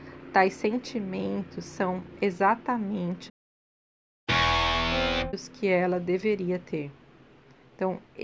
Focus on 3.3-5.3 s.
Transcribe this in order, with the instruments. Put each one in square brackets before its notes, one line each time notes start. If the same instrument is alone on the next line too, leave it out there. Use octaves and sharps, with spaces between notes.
[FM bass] E1 [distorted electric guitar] E2 [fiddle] G#5 C#6
[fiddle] C4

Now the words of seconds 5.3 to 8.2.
os que ela deveria ter. Então,